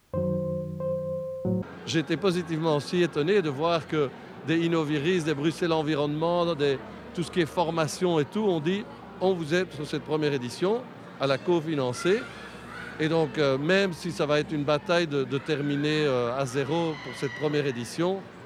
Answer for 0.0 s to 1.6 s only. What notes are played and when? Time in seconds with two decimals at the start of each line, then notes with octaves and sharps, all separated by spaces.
0.13 F#2 D#3 F#3 C5
0.80 C5
1.45 A2 F#3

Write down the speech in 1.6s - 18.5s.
j'étais positivement aussi étonné de voir que des Innoviris, des Bruxelles Environnement, tout ce qui est formation et tout, on dit on vous aide sur cette première édition à la cofinancer. Et donc, euh, même si ça va être une bataille de, terminer euh, à zéro pour cette première édition,